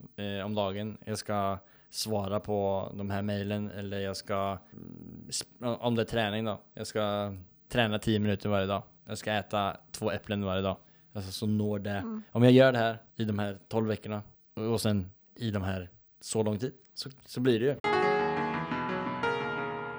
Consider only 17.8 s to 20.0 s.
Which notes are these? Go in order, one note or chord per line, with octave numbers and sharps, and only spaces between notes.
D#2 G#4
F#4
F#3 G#4
D#2
D#2
E2
B2
F#3
B2
C#3 A#4
D#2
C#3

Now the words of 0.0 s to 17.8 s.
eh, om dagen. Jag ska svara på de här mejlen eller jag ska, mm, om det är träning då, jag ska träna 10 minuter varje dag. Jag ska äta två äpplen varje dag. Alltså så når det. Mm. Om jag gör det här i de här 12 veckorna och sen i de här så lång tid så, så blir det ju.